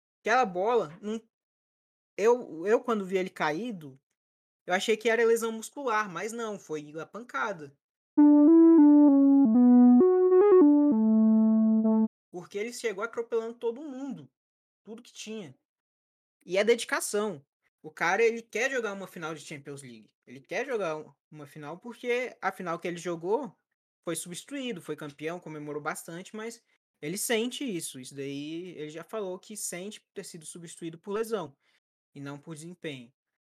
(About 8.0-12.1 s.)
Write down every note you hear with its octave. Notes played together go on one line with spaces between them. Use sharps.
D4
E4
D4
C#4
A3
B3
F#4
F#4
G#4
F#4
D4
A3
A3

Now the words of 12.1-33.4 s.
Porque ele chegou atropelando todo mundo, tudo que tinha. E é dedicação. O cara, ele quer jogar uma final de Champions League. Ele quer jogar uma final porque a final que ele jogou foi substituído, foi campeão, comemorou bastante, mas ele sente isso. Isso daí ele já falou que sente ter sido substituído por lesão e não por desempenho.